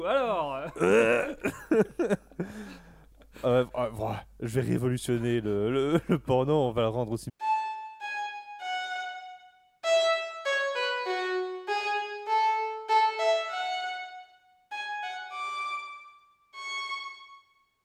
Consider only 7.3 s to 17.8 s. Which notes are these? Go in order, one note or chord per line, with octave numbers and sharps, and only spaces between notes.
A5
G#5
F#5
E5
C#5
B4
F#4
G#4
A4
A4
E5
F#5
G#5
F#5
D6
C#6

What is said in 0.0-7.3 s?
Alors, Euh, ah, voilà, je vais révolutionner le, le, le porno, on va le rendre aussi